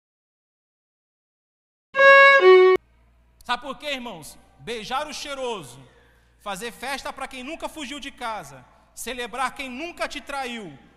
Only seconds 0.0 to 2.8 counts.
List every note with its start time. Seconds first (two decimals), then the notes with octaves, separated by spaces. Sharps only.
1.97 C#5
2.43 F#4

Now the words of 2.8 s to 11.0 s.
Sabe por quê, irmãos? Beijar o cheiroso fazer festa para quem nunca fugiu de casa, celebrar quem nunca te traiu,